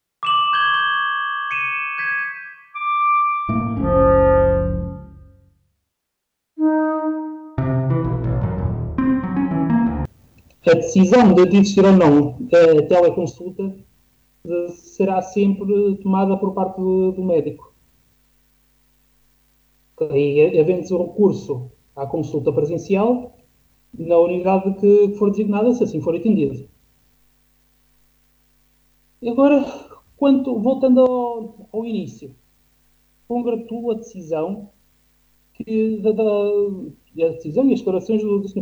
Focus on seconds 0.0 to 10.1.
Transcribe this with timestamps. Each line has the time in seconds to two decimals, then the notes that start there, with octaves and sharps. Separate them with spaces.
0.23 D6 E7 F#7
0.53 C#6 G6 G#6 G7
0.74 C#6 G7
1.51 C#7 D#7 E7
1.98 G6 G#6 B6
2.75 D6
3.49 A2 A3 A#3
3.77 F#1 C#2 F3 C#4
6.57 D#4
7.58 C3
7.90 E3
8.04 B1
8.24 A1
8.43 F#2
8.58 D#1
8.98 C4
9.23 F#3
9.36 C#4
9.51 E3
9.70 A#3
9.86 D2